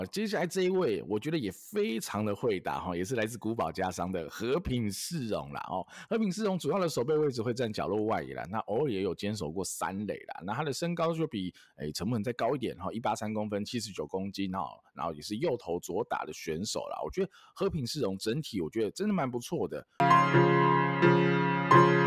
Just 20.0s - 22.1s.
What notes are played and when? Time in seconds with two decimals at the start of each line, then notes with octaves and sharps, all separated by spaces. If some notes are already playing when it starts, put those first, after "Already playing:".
Already playing: C#3 F3 F5
20.10 C6
20.34 C#3 F3
21.02 C#3 F3
21.71 C#3 F3 C6